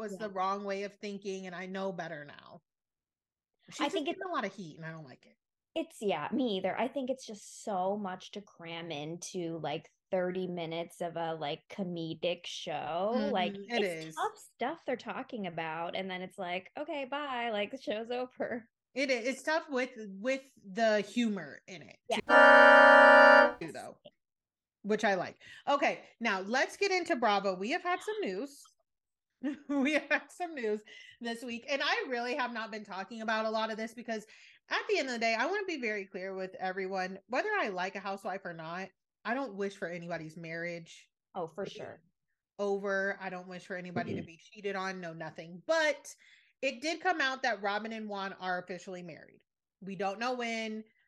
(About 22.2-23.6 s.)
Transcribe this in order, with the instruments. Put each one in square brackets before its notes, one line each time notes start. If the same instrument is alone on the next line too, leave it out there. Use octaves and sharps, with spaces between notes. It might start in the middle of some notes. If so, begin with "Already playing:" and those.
[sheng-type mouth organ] B3 C#4 D#4 D5 F6 G6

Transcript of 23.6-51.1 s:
too, though. Which I like. Okay, now let's get into Bravo. We have had some news. we have had some news this week. And I really have not been talking about a lot of this because at the end of the day, I want to be very clear with everyone whether I like a housewife or not. I don't wish for anybody's marriage Oh, for sure. Over. I don't wish for anybody mm-hmm. to be cheated on. No, nothing. But it did come out that Robyn and Juan are officially married. We don't know when.